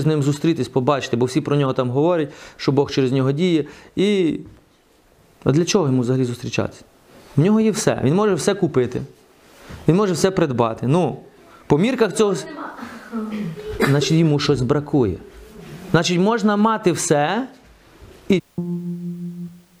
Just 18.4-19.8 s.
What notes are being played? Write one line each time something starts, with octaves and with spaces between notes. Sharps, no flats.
F3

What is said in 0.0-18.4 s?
з ним зустрітись, побачити, бо всі про нього там говорять, що Бог через нього діє. І а для чого йому взагалі зустрічатися? В нього є все. Він може все купити. Він може все придбати. Ну, по мірках цього. Значить, йому щось бракує. Значить, можна мати все і